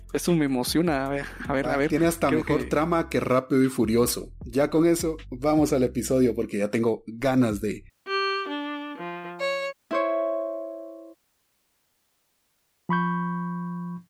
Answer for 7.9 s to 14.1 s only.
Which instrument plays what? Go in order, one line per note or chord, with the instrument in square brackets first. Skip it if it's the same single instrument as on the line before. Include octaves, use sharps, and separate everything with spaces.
[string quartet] G4
D4
F3
C#5
[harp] E4 C5 C#5
[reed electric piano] F3 B5 C#6 G6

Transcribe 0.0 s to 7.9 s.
eso me emociona. A ver, a ver, a ver. Tiene hasta mejor trama que Rápido y Furioso. Ya con eso, vamos al episodio porque ya tengo ganas de